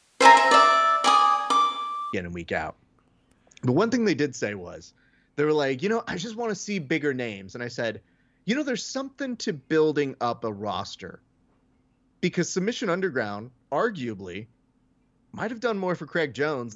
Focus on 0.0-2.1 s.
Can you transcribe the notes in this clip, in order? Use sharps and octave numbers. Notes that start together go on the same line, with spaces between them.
C5 E5 G#5 A#5
E5
D5 E5
D5 G#5 D#6
D6